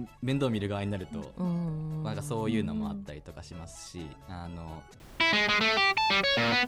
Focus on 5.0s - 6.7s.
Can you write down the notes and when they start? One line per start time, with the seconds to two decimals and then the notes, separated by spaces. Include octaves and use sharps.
5.21 E4
5.33 G#3
5.49 G#3
5.61 A3
5.77 G4
5.98 A5
6.10 G3
6.24 C#5
6.37 A#2
6.52 B3